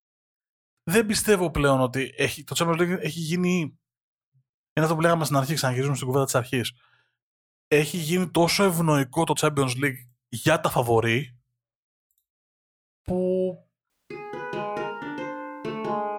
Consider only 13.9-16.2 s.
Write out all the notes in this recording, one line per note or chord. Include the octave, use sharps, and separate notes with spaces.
G#4
B4
G#3
A#4
D4
C5
A3
G#3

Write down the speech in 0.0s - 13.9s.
δεν πιστεύω πλέον ότι έχει, το Champions League έχει γίνει. Είναι αυτό που λέγαμε στην αρχή, ξαναγυρίζουμε στην κουβέντα της αρχής. Έχει γίνει τόσο ευνοϊκό το Champions League για τα φαβορή που